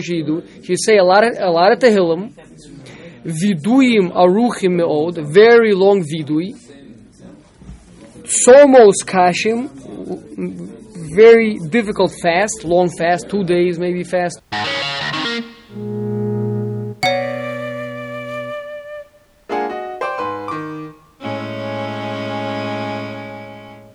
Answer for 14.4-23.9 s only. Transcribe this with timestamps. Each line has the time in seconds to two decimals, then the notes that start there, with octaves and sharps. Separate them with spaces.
14.53 G#2
14.64 D#3 C#4
14.82 C#5 F5
15.01 D2
15.13 C3 D#3
15.25 A#3
15.70 A#2 G#3
17.03 B2 C#5 D5 F#5
19.49 G#3 A#3 D4 F4 G#4 F#5
19.70 F#4 D#5
20.01 C5 D5 G5 D6
20.18 G#2 B4 C6
20.48 D#3 D6
21.21 A2 G#3 C#4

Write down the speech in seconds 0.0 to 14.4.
should he do? He say a lot of a lot of tehillim, viduim aruchim meod, very long vidui, somos kashim, very difficult fast, long fast, two days maybe fast,